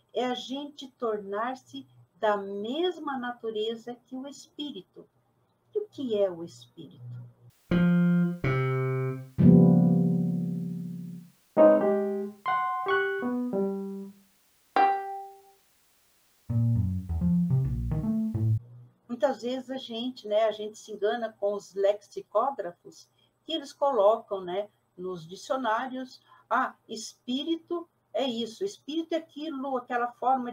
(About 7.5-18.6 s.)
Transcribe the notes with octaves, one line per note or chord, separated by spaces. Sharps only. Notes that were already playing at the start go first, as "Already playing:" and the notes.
F3
C3
C#3 F3 G3 A#3 B3
G#3 C4 D#4 B4 C#5
G#3 G4
F#5 C6
G4 C#6 F#6
B3
G3
G4
A#2
F#2
E2
F3
C3
A#1
D#3
A3
A2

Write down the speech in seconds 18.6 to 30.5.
Muitas vezes a gente, né, a gente se engana com os lexicógrafos que eles colocam, né, nos dicionários, ah, espírito é isso, espírito é aquilo, aquela forma